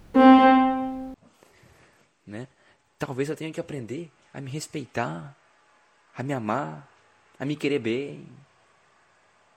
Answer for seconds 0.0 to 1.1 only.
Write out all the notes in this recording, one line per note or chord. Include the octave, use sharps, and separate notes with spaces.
C4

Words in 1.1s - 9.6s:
Né? Talvez eu tenha que aprender a me respeitar, a me amar, a me querer bem,